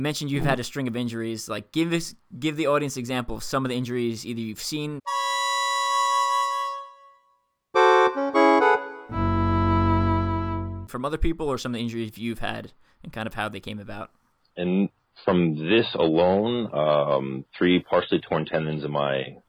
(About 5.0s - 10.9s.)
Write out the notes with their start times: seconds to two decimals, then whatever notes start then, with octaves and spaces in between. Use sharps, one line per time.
5.08 C#5 B5
7.75 F#4 A4 C5 D6
8.16 C#4
8.34 C#4 E4 G#4 C#6
8.60 G#4 A4 B4 F#5
9.11 F#1 E4